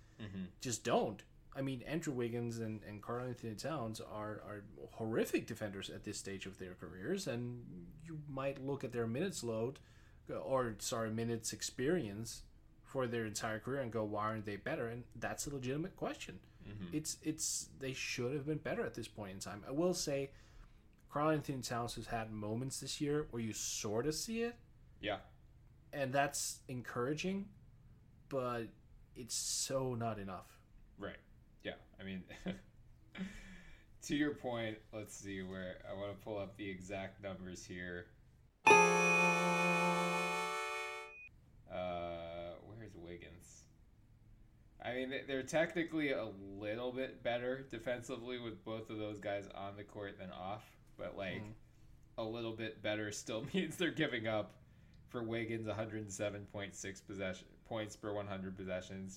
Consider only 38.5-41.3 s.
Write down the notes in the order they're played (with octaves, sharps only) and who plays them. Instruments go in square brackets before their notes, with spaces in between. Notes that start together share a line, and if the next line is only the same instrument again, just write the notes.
[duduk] F3 [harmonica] F#4 A4 D5 [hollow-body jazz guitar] G#4 A5 [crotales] D#7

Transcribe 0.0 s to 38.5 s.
Mm-hmm. just don't. I mean, Andrew Wiggins and, and Carl Anthony Towns are, are horrific defenders at this stage of their careers, and you might look at their minutes load, or sorry, minutes experience for their entire career and go, why aren't they better? And that's a legitimate question. Mm-hmm. It's it's they should have been better at this point in time. I will say, Carl Anthony Towns has had moments this year where you sort of see it, Yeah. and that's encouraging, but it's so not enough. Right. Yeah. I mean, to your point, let's see where I want to pull up the exact numbers here.